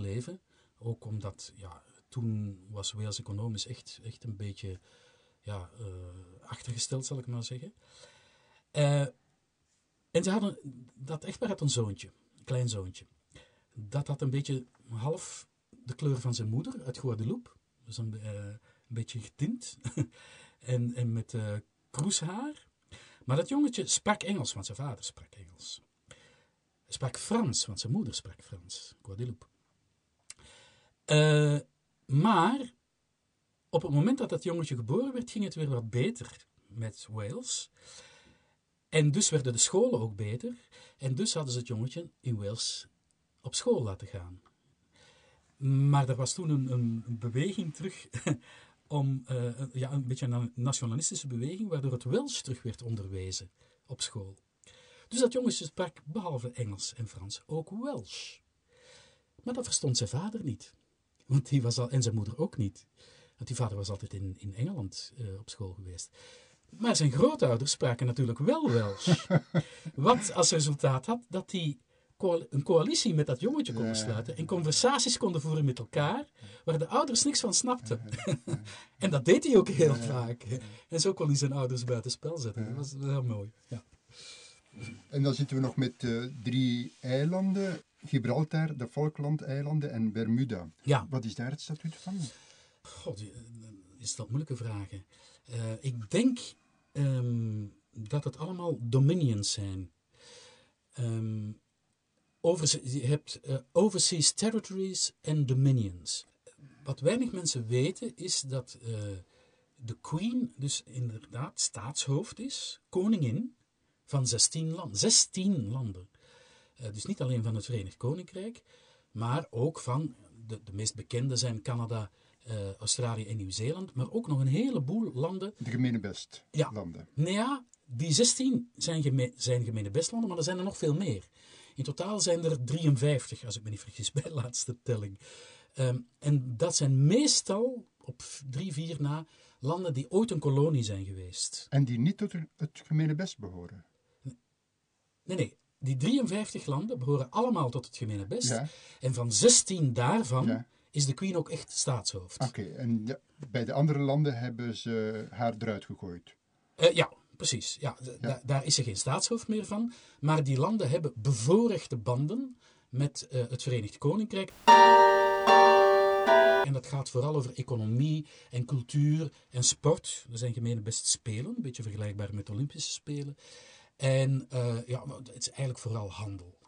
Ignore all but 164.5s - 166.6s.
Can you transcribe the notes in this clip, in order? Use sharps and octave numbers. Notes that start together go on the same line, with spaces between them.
G4 A#4 D5 A#5
G4 A#4 D5 C#6
E4 G4 B4 D5 A#5